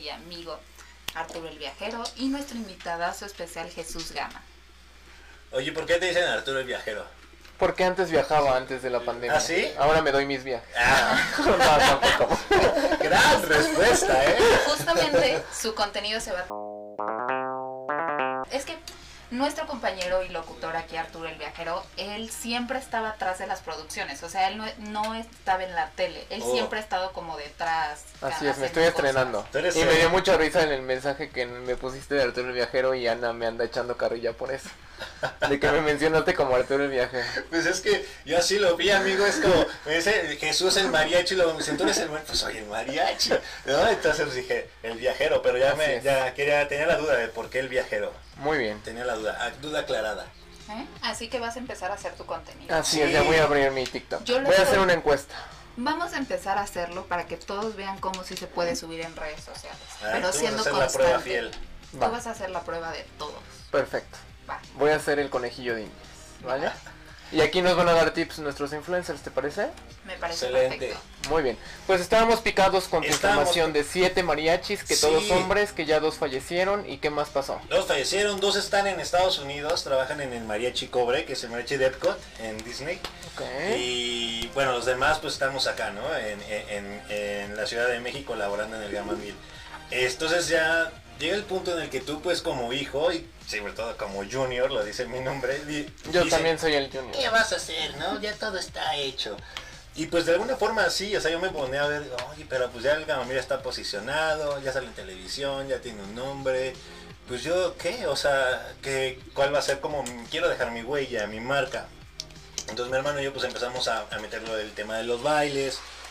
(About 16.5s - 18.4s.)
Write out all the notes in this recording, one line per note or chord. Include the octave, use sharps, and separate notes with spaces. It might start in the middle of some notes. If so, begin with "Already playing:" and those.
Already playing: G#2
G#2
A2
B2
C3
D3
E3
D3
C3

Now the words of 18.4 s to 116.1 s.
Es que nuestro compañero y locutor aquí, Arturo el Viajero, él siempre estaba atrás de las producciones. O sea, él no, no estaba en la tele. Él Oh. siempre ha estado como detrás. Así es, me estoy cosas. estrenando. Y me dio mucha risa en el mensaje que me pusiste de Arturo el Viajero y Ana me anda echando carrilla por eso. De que me mencionaste como Arturo el Viajero. Pues es que yo así lo vi, amigo, es como, me dice Jesús el mariachi, y luego me dice, tú eres el mariachi, pues soy el mariachi, ¿no? Entonces dije, el viajero, pero ya Así me, es. ya quería, tenía la duda de por qué el viajero, Muy bien. tenía la duda, ah, duda aclarada. ¿Eh? Así que vas a empezar a hacer tu contenido. Así Sí. es, ya voy a abrir mi TikTok. Yo Voy a hacer una encuesta. Vamos a empezar a hacerlo para que todos vean cómo sí se puede subir en redes sociales. Ah, pero tú vas a siendo hacer la constante. prueba fiel. Tú Va. vas a hacer la prueba de todos. Perfecto. Va. Voy a hacer el conejillo de indias. ¿Vale? Y aquí nos van a dar tips nuestros influencers, ¿te parece? Me parece Excelente. perfecto. Muy bien. Pues estábamos picados con tu Estábamos- información de siete mariachis, que Sí. todos hombres, que ya dos fallecieron y qué más pasó. Dos fallecieron, dos están en Estados Unidos, trabajan en el mariachi Cobre, que es el mariachi de Epcot, en Disney. Ok. Y bueno, los demás pues estamos acá, ¿no? En, en- en la Ciudad de México laborando en el Gamma Mil. Entonces ya llega el punto en el que tú pues como hijo y sobre todo como junior, lo dice mi nombre, di- Yo dice, también soy el junior. ¿Qué vas a hacer, no? Ya todo está hecho. Y pues de alguna forma sí, o sea, yo me ponía a ver, oye, pero pues ya el Gamamil está posicionado, ya sale en televisión, ya tiene un nombre. Pues yo, ¿qué? O sea, ¿qué, ¿cuál va a ser como, quiero dejar mi huella, mi marca? Entonces mi hermano y yo pues empezamos a, a meterlo del tema de los bailes,